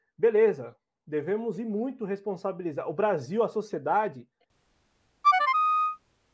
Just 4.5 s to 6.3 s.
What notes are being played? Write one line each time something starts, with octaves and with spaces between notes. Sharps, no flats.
D6
F#5
D5
C6
D#6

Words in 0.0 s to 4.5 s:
beleza, devemos ir muito responsabilizar. O Brasil, a sociedade,